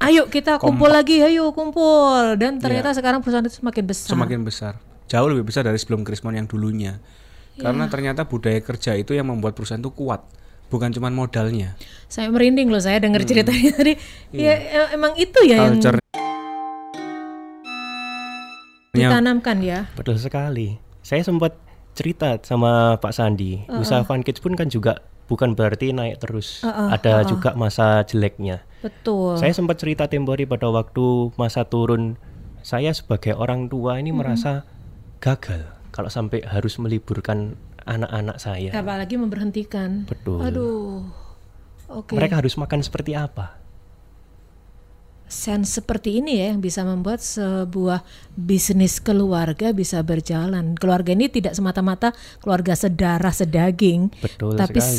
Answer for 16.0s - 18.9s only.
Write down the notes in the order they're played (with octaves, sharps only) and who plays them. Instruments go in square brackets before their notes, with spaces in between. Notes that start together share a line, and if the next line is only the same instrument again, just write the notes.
[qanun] D#4 A4 [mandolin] G5 C6
[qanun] D#4 F#4
[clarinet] B3 [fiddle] E6